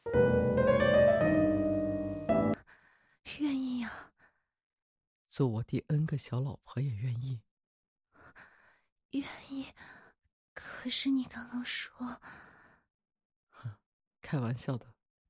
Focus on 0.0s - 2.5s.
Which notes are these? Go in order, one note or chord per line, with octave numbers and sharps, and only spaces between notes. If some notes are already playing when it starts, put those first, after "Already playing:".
A#4
F1 E2 B2 G3 B4
C5
C#5
D5
D#5
E5
G#1 G2 D#3 D#5
A1 G2 E3 G3 B3 E5